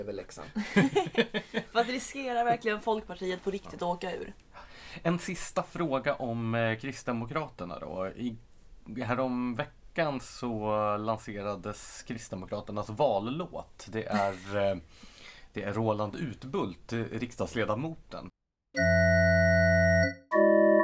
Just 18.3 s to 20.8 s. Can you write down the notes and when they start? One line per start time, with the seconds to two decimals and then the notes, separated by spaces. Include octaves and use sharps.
18.76 F#2 F3 E5 F#6 A#6
20.33 G#3 E4 F#4 D5 D#5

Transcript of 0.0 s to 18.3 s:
väl läxan. Fast riskerar verkligen Folkpartiet på riktigt att åka ur? En sista fråga om eh, Kristdemokraterna då. I, härom veckan så lanserades Kristdemokraternas vallåt. Det är, eh, det är Roland Utbult, riksdagsledamoten,